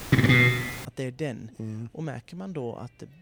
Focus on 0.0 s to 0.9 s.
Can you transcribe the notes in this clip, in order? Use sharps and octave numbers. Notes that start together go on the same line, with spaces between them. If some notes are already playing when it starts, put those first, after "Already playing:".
A#2
A2
G2
B2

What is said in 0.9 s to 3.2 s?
Att det är den Mm. Och märker man då att